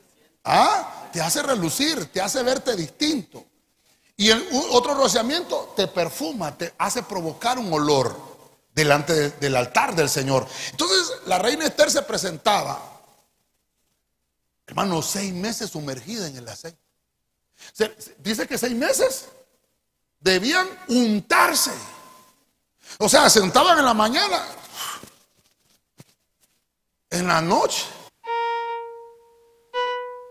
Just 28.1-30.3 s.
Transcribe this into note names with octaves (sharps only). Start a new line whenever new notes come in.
A#4
B4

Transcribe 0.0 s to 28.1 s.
Ah, te hace relucir, te hace verte distinto. Y el otro rociamiento te perfuma, te hace provocar un olor delante del altar del Señor. Entonces la reina Esther se presentaba, hermano, seis meses sumergida en el aceite. Dice que seis meses debían untarse. O sea, se untaban en la mañana, en la noche,